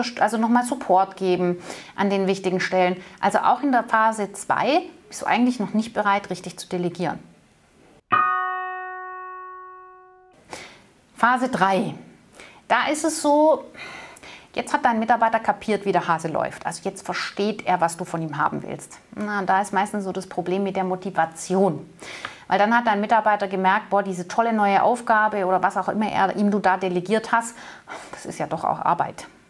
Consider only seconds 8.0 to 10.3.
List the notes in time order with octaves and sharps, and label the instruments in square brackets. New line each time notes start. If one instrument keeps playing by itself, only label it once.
[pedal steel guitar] F#4 D#6 F#6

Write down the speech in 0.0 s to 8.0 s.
also noch Support geben an den wichtigen Stellen. Also auch in der Phase 2 bist du eigentlich noch nicht bereit, richtig zu delegieren.